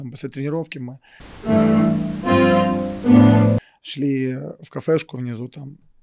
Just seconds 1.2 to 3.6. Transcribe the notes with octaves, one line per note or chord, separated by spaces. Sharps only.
G2 E3 A3
G2 F3 C4 F4
A2 F3 B3 D4